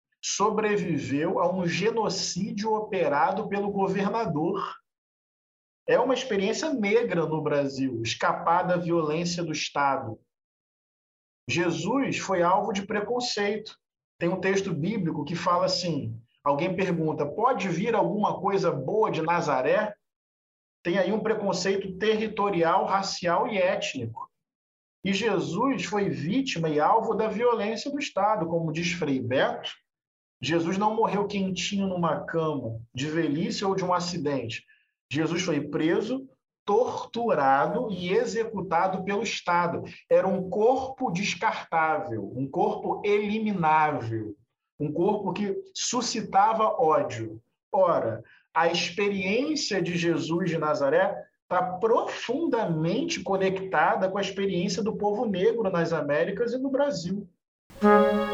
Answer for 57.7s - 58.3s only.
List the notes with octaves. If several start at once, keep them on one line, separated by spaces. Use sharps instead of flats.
G#3 C#5